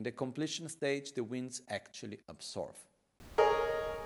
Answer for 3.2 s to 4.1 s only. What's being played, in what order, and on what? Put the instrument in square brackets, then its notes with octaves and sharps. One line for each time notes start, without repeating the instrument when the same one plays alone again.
[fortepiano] G#4 A#4 C#5 D#5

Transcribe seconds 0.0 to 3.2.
In the completion stage, the winds actually absorb.